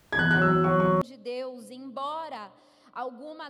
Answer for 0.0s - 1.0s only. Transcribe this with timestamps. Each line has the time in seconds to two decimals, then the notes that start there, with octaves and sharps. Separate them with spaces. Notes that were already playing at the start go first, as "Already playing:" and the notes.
0.13 G#6
0.18 E2 F#6
0.31 F#3 F#6
0.42 E6
0.49 F#3
0.64 F#3 C#6
0.80 C#6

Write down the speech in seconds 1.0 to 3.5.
de Deus, embora alguma